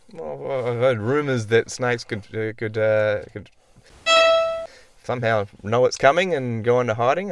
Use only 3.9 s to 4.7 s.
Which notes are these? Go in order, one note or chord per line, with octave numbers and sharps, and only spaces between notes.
E5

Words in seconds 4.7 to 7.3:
somehow know it's coming and go into hiding.